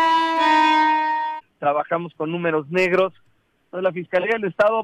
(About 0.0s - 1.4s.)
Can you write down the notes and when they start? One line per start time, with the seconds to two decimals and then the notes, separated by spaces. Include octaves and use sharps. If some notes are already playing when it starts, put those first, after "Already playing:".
Already playing: E4
0.38 D#4